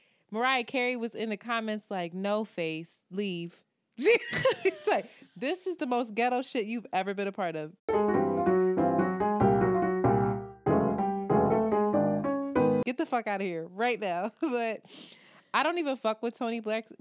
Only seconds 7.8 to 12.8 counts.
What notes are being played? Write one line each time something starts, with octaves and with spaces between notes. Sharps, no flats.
A4
G#3 G#4
F#4
G2 E3 G3 C4 G4
F4
F#3 F#4
G2 E3 G3 C4 F4
F#3 F#4
G#3 G#4
C2 A#2 G3 A#3 G4
F#3 F#4
F4
F#3 F#4
C2 A#2 G3 A#3 G4
F1 E2 C#3 F#3 G#3 A3 G#4
G3 G4
F1 E2 C#3 F#3 G#3 A3 G#4
A3 A4
G#3 G#4
G#1 G#2 D#3 D4 D5
C#4 C#5
G#2 D#3 B3 B4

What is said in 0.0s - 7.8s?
Mariah Carey was in the comments like, no face, leave. He's like, this is the most ghetto shit you've ever been a part of.